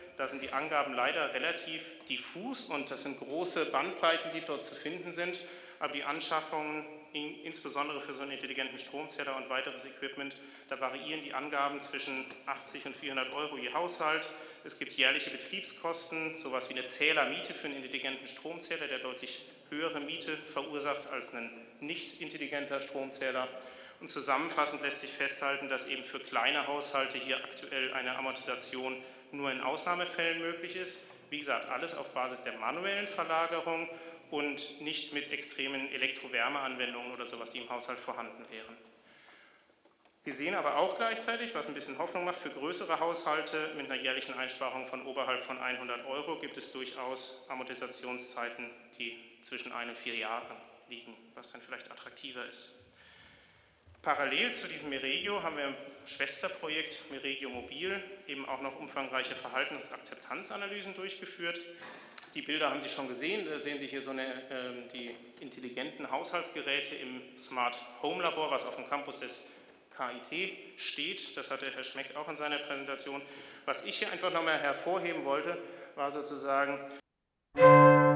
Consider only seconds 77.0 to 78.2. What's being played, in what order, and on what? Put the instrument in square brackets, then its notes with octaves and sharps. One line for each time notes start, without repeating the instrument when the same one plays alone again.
[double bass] D3 [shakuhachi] C5